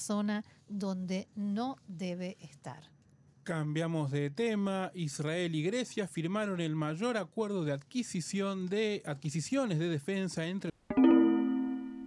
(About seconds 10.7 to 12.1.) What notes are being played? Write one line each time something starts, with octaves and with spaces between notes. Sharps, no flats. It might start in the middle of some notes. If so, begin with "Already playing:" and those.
A3
C4
E4
C4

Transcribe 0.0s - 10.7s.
zona donde no debe estar. Cambiamos de tema. Israel y Grecia firmaron el mayor acuerdo de adquisición de adquisiciones de defensa entre